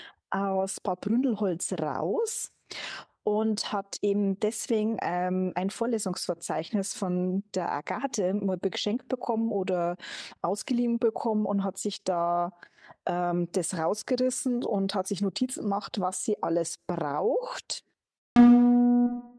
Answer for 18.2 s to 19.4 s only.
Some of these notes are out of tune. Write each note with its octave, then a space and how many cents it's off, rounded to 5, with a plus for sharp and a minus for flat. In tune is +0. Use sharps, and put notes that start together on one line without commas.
B3 -30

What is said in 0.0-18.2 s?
aus Bad Bründelholz raus und hat eben deswegen ähm, ein Vorlesungsverzeichnis von der Agathe mal geschenkt bekommen oder ausgeliehen bekommen und hat sich da ähm, das rausgerissen und hat sich Notizen gemacht, was sie alles braucht.